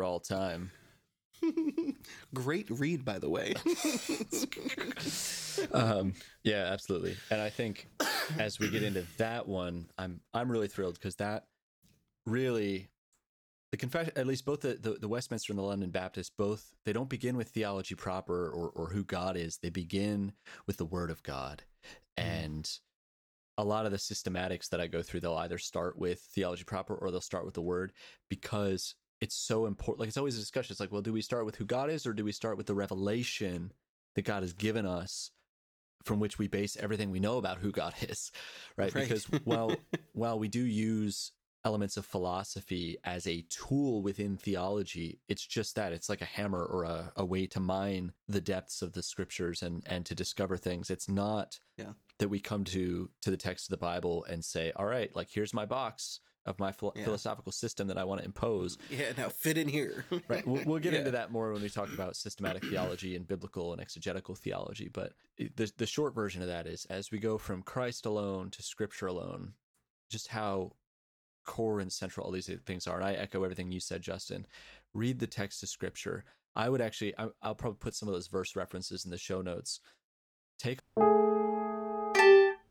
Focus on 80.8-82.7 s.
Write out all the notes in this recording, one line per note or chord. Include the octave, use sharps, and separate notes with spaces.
A3 G#4
G4 A5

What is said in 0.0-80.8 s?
all time. great read, by the way. um, yeah, absolutely. And I think as we get into that one, I'm I'm really thrilled because that really the confession at least both the, the, the Westminster and the London Baptist both they don't begin with theology proper or or who God is. They begin with the word of God. And a lot of the systematics that I go through, they'll either start with theology proper or they'll start with the word because it's so important. Like it's always a discussion. It's like, well, do we start with who God is or do we start with the revelation that God has given us from which we base everything we know about who God is, right? Right. Because while while we do use elements of philosophy as a tool within theology, it's just that it's like a hammer or a, a way to mine the depths of the scriptures and and to discover things. It's not Yeah. That we come to to the text of the Bible and say, all right, like here's my box of my philo- Yeah. philosophical system that I want to impose. yeah, now fit in here. Right. We'll, we'll get Yeah. into that more when we talk about systematic theology and biblical and exegetical theology. But the, the short version of that is as we go from Christ alone to scripture alone, just how core and central all these things are. And I echo everything you said, Justin. Read the text of scripture. I would actually, I'll probably put some of those verse references in the show notes. Take